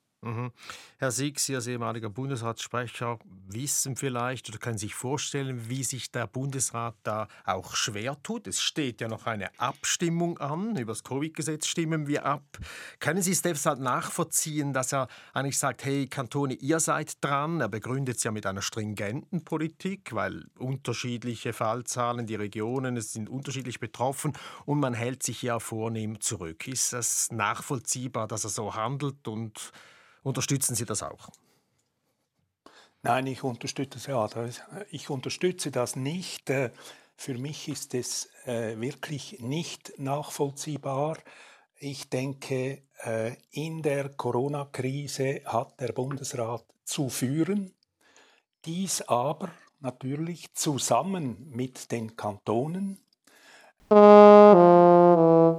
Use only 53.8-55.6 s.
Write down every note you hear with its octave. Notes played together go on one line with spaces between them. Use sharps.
G#3
F3
E3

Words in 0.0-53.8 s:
Mhm. Herr Sieg, Sie als ehemaliger Bundesratssprecher wissen vielleicht oder können sich vorstellen, wie sich der Bundesrat da auch schwer tut. Es steht ja noch eine Abstimmung an. Über das Covid-Gesetz stimmen wir ab. Können Sie es deshalb nachvollziehen, dass er eigentlich sagt, hey Kantone, ihr seid dran? Er begründet es ja mit einer stringenten Politik, weil unterschiedliche Fallzahlen, die Regionen es sind unterschiedlich betroffen und man hält sich ja vornehm zurück. Ist es nachvollziehbar, dass er so handelt und Unterstützen Sie das auch? Nein, ich unterstütze, ja, ich unterstütze das nicht. Äh, für mich ist es äh, wirklich nicht nachvollziehbar. Ich denke, äh, in der Corona-Krise hat der Bundesrat zu führen, dies aber natürlich zusammen mit den Kantonen.